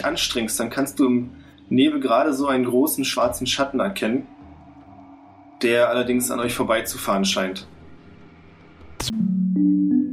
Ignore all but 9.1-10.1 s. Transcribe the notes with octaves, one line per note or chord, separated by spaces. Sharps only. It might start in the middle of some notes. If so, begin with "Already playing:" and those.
Already playing: A3
F#3
D4
B3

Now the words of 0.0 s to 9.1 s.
anstrengst, dann kannst du im Nebel gerade so einen großen schwarzen Schatten erkennen, der allerdings an euch vorbeizufahren scheint. Das